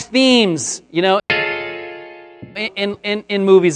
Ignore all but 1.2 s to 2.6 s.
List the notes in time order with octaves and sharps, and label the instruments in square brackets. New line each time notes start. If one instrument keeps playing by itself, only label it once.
[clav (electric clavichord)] F4 G#4 A4 C#5 D#5 F5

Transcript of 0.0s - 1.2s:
themes, you know,